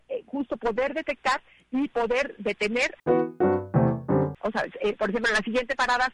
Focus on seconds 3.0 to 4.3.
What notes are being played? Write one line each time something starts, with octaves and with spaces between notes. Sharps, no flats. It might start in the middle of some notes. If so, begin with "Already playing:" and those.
E3 B3 F#4
G2 F#3 C4 F#4
E2 C3 E3 A3 C4
F#2 D3 G3 C4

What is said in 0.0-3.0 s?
eh, justo poder detectar y poder detener,